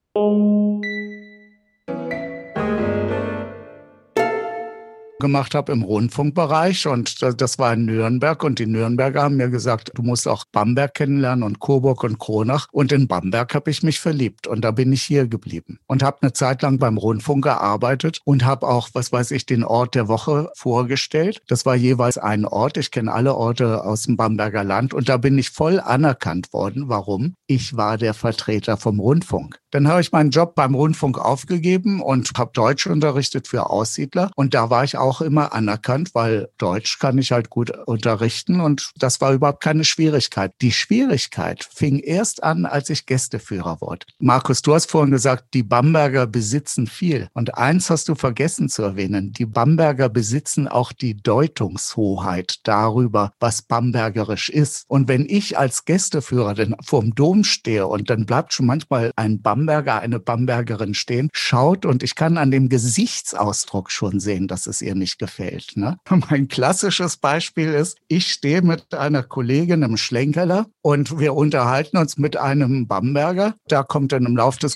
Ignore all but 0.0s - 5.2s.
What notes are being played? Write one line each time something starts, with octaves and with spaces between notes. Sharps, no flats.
G#3
B6
E3 B3 C#4
E5 B6
D#2 D3 G#3 A3 A#4 D#6
G1 F4 D5
A3 D4 A#4 C5
A4 F5